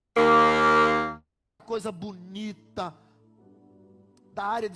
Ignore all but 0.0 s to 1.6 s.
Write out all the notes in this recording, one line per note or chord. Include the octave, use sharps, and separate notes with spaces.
D#2 A#3